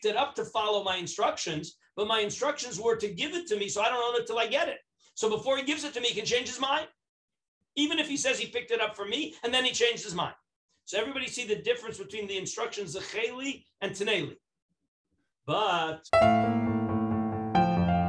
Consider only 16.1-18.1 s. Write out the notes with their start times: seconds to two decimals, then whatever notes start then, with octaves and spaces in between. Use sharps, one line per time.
16.13 E5
16.21 A2 F5
16.44 A#3
16.66 A2
16.89 A2
17.11 A2
17.32 A2
17.55 F3 G5
17.77 F2
17.88 F5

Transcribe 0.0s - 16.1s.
it up to follow my instructions, but my instructions were to give it to me, so I don't own it till I get it. So before he gives it to me, he can change his mind. Even if he says he picked it up for me and then he changed his mind. So everybody see the difference between the instructions Zecheli and Taneli. But